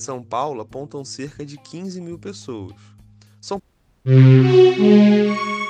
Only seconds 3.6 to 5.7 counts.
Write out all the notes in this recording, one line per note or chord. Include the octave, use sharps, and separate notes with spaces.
C3
F#4
G#3
C#6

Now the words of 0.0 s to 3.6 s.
São Paulo apontam cerca de 15 mil pessoas. São